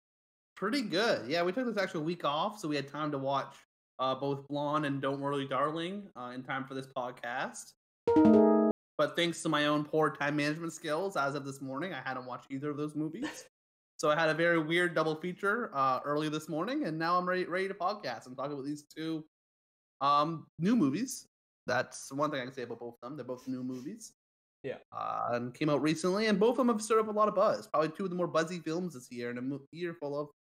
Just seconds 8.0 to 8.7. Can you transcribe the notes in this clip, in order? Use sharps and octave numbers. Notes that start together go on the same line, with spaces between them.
A#4
D#4
A3
G#4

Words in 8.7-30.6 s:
But thanks to my own poor time management skills, as of this morning, I hadn't watched either of those movies. so I had a very weird double feature uh, early this morning, and now I'm ready, ready to podcast and talk about these two um, new movies. That's one thing I can say about both of them. They're both new movies. Yeah. Uh, and came out recently, and both of them have stirred up a lot of buzz. Probably two of the more buzzy films this year, and a year full of